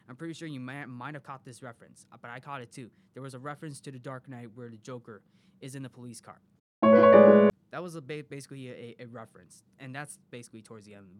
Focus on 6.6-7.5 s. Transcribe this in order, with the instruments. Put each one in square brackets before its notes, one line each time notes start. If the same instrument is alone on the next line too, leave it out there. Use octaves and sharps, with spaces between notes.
[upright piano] A2 C#5
B4
A2
C#5
G#3 D5
G#3